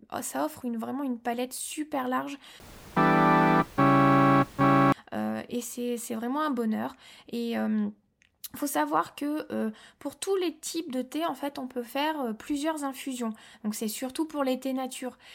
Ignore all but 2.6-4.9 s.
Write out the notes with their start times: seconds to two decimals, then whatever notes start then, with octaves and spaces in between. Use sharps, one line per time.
2.96 E3 G3 B3 D4 A4
3.78 C#3 G3 C#4 E4
4.58 C#3 G3 C#4 E4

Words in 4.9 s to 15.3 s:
euh, et c'est vraiment un bonheur. Et il faut savoir que euh, pour tous les types de thé, en fait, on peut faire euh, plusieurs infusions. Donc c'est surtout pour les thés nature.